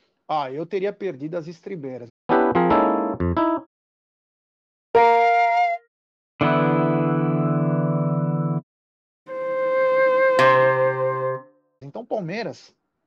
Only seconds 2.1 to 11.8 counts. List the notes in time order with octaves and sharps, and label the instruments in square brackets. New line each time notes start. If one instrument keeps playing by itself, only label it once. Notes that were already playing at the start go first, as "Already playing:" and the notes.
[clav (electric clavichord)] B3 C#4 D4 E4 G4 B4
F3 C4 G#4 A#4
G#3 A#3 C#4 D#4 E4 A4
F2
D#4 E4
[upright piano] A#4 [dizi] F5
[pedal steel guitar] D3 E3 B3 E4
[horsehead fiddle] C5
[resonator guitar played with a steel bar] C3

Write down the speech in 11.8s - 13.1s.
Então, Palmeiras,